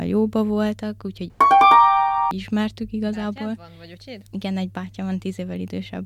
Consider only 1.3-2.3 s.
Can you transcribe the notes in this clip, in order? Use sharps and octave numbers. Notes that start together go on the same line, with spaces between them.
C#6
G5
D6
A#5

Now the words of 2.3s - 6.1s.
ismertük igazából. Bátyád van, vagy öcséd? Igen, egy bátyám van, tíz évvel idősebb